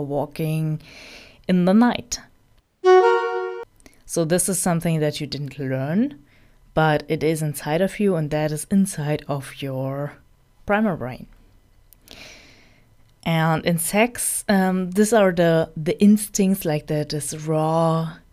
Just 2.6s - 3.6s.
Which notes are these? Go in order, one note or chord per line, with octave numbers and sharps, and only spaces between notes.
F#4
A#4